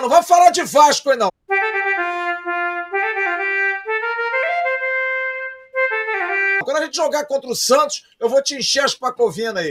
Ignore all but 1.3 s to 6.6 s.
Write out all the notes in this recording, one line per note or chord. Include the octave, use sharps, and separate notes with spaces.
G4
A4
G4
G4
F4
F4
G4
A4
G4
F4
G4
A4
A#4
A#4
C5
E5
F5
C5
C5
C5
A4
A4
G4
F4
G4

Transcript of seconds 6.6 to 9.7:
Quando a gente jogar contra o Santos, eu vou te encher as pacovinas aí.